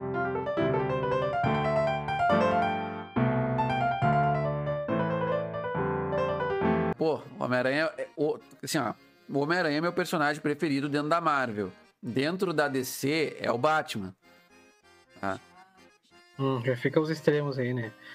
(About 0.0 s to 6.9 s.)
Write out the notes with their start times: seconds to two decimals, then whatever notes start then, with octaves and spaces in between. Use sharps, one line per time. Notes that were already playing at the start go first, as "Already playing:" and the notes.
Already playing: F2 C3 G3
0.14 F4
0.25 G4
0.35 A4
0.46 D5
0.57 D2 C3 G3 E4
0.74 A4
0.79 G4
0.89 C5
1.03 B4
1.11 C5
1.22 D5
1.33 F5
1.43 D2 D3 A3 G5
1.54 G5
1.64 E5
1.76 E5
1.87 G5
2.08 G5
2.19 F5
2.29 G2 F3 A3 D5
2.41 C5
2.51 F5
2.62 G5
3.16 C2 B2 A3
3.58 A5
3.70 G5
3.81 F5
3.91 G5
4.02 D2 D3 A3 F5
4.13 F5
4.23 F5
4.34 E5
4.45 D5
4.66 D5
4.88 A2 E3 A3 C5
4.99 B4
5.10 C5
5.21 B4
5.27 C5
5.32 D5
5.54 D5
5.64 B4
5.75 F2 D3 G3
6.12 D5
6.18 C5
6.28 D5
6.40 B4
6.50 G4
6.61 F2 E3 A3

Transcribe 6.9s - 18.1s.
Pô, o Homem-Aranha. é o- Assim, ó. O Homem-Aranha é meu personagem preferido dentro da Marvel. Dentro da DC é o Batman. Hum, já fica os extremos aí, né?